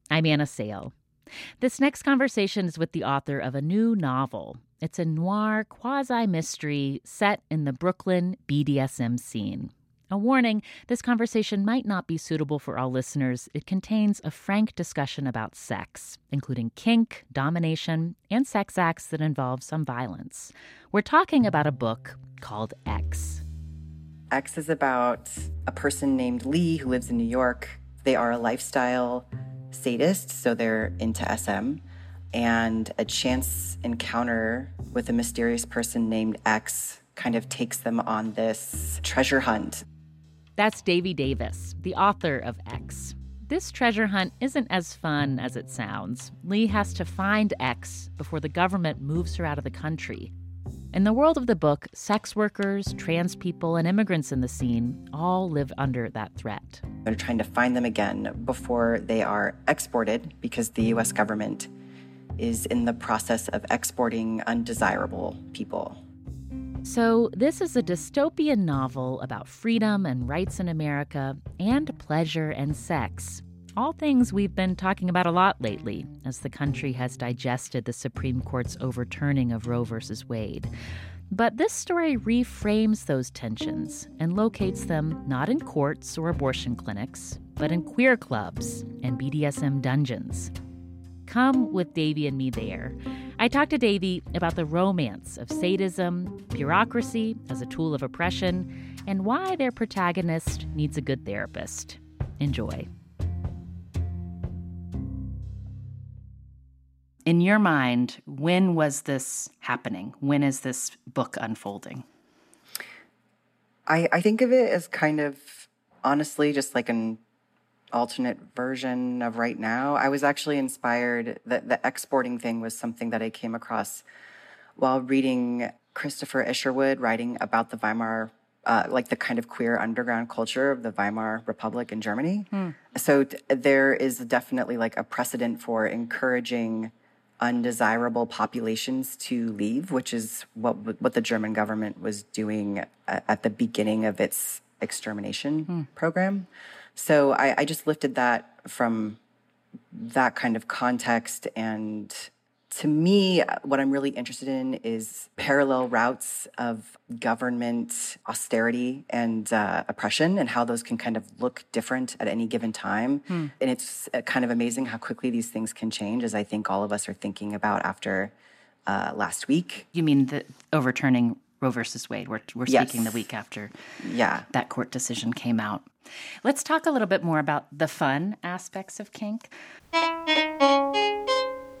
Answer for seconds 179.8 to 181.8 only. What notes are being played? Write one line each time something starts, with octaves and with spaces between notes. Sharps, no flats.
E4
D#4
C#4
G#4
C5